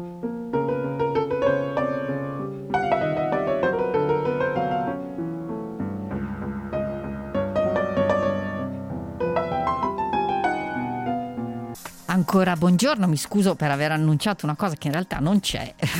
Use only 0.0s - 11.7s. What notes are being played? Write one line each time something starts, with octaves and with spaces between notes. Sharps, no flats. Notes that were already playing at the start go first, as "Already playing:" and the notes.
Already playing: F3
A#3
C#3 A#4
B4
C#3
A#4
C#3 A4
B4
C#5
C#3 C5
C4 D5
C#3
G3
G3 F#5
F5
E5
D#3 D#5
D#5
G3 D5
C#5
F#3 C5
A#4
B4
D3 A4
A#4
B3 B4
C5
F#3 F5
F5
C#4
E3
A3
G2
C#2
C#2
C#2 D#5
C#2
G2 C#5
D#5
F#3
D5
G2 C#5
D5
G2 C#5
C3
E2
F3 B4
E5
E2 G5
C6
G3 B5
A5
G3 G#5
G5
D#4 F#5
B2
B3 F5
A#2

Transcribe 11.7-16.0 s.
Ancora buongiorno, mi scuso per aver annunciato una cosa che in realtà non c'è.